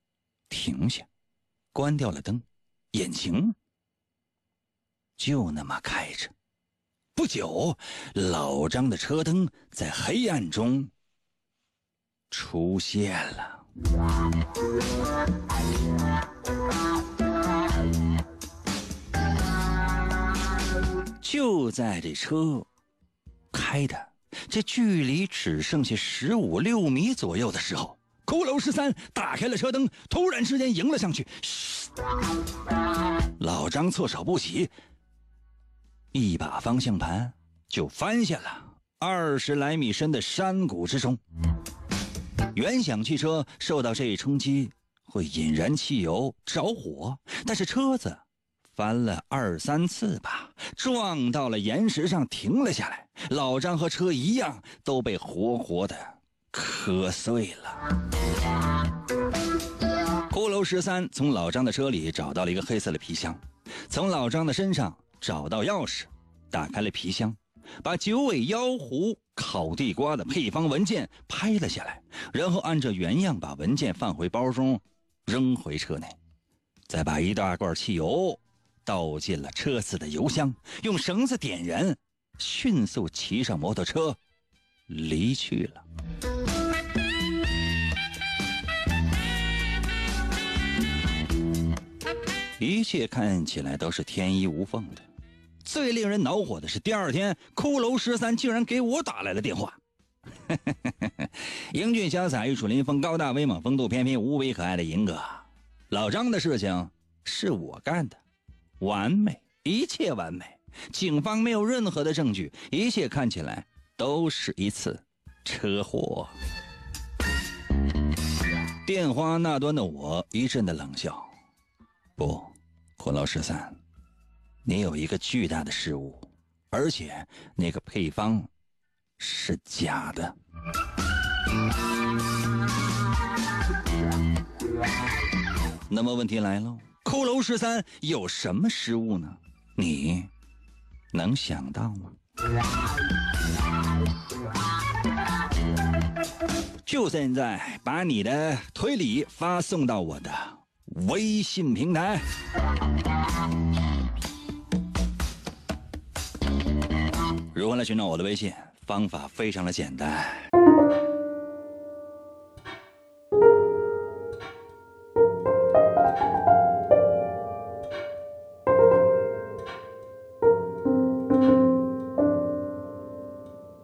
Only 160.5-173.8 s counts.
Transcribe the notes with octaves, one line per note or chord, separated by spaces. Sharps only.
F4
D#4
D4
G#4
A#4
A#4
C5
D#5
F5
G5
G#5
G5
F5
D5
C5
A#4
C5
A#4
C4
C4
C4
D4